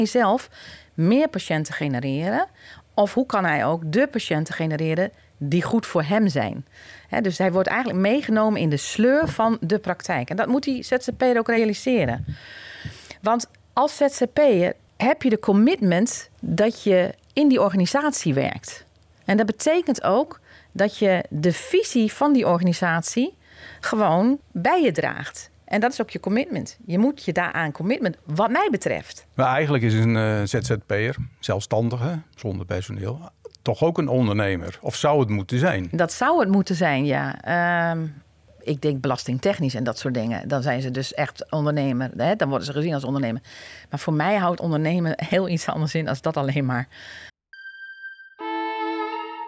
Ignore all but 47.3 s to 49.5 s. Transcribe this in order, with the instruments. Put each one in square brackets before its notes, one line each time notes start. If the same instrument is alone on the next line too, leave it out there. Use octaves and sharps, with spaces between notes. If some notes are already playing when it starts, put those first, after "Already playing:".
[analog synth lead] G6
[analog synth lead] E4 [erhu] A4
[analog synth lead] A#5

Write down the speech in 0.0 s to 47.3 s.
zelf meer patiënten genereren. Of hoe kan hij ook de patiënten genereren die goed voor hem zijn. dus hij wordt eigenlijk meegenomen in de sleur van de praktijk. En dat moet die ZZP'er ook realiseren. Want als ZZP'er heb je de commitment dat je in die organisatie werkt. En dat betekent ook dat je de visie van die organisatie gewoon bij je draagt. En dat is ook je commitment. Je moet je daaraan commitment, wat mij betreft. Maar eigenlijk is een uh, ZZP'er, zelfstandige, zonder personeel, toch ook een ondernemer? Of zou het moeten zijn? Dat zou het moeten zijn, ja. Ehm, ik denk belastingtechnisch en dat soort dingen. Dan zijn ze dus echt ondernemer. Hè? Dan worden ze gezien als ondernemer. Maar voor mij houdt ondernemen heel iets anders in als dat alleen maar